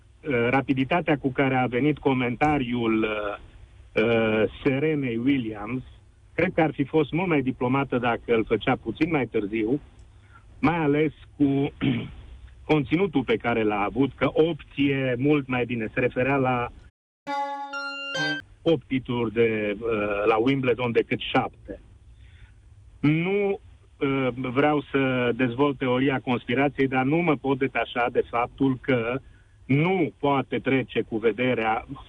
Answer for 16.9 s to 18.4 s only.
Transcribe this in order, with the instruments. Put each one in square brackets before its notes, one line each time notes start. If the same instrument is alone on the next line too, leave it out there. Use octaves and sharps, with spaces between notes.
[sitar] C#4
[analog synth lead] F6
[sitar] D3 D#3 C5 [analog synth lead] G6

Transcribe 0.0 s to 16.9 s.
rapiditatea cu care a venit comentariul Serenei Williams Cred că ar fi fost mult mai diplomată dacă îl făcea puțin mai târziu, mai ales cu conținutul pe care l-a avut, că opție mult mai bine se referea la